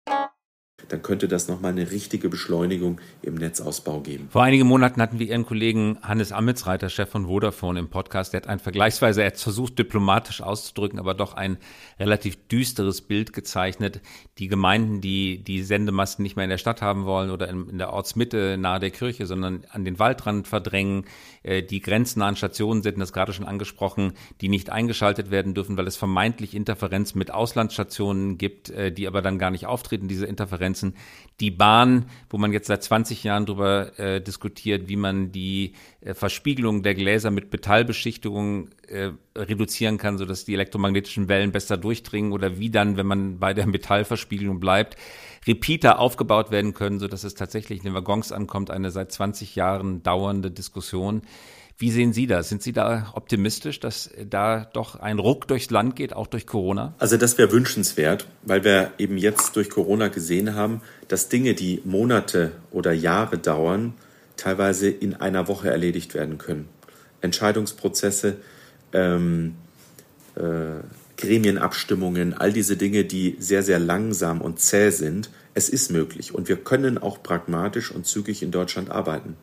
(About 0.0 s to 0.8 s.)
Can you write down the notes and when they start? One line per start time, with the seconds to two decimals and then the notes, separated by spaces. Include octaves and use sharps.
0.07 D3 G#3 C#4